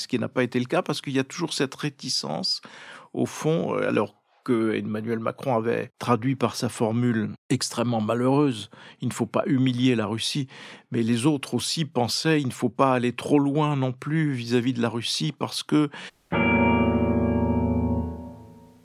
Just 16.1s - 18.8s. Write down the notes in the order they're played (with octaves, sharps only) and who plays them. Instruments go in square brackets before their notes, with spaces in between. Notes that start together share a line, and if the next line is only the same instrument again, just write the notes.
[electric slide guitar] E2 A2 F#3 A#3 A#4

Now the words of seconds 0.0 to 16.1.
ce qui n'a pas été le cas parce qu'il y a toujours cette réticence au fond, euh, alors que Emmanuel Macron avait traduit par sa formule extrêmement malheureuse. Il ne faut pas humilier la Russie, mais les autres aussi pensaient il ne faut pas aller trop loin non plus vis-à-vis de la Russie parce que